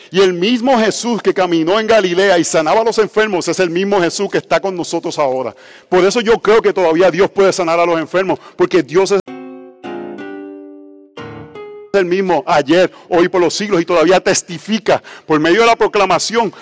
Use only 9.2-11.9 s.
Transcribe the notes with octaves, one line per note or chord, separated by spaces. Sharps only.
C4 F#4
G#3 C4 D4 D#4 F4 F#5
D4 G4
E2 A2 D3 A#3 A#4 C6
G#4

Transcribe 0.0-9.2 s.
Y el mismo Jesús que caminó en Galilea y sanaba a los enfermos es el mismo Jesús que está con nosotros ahora. Por eso yo creo que todavía Dios puede sanar a los enfermos, porque Dios es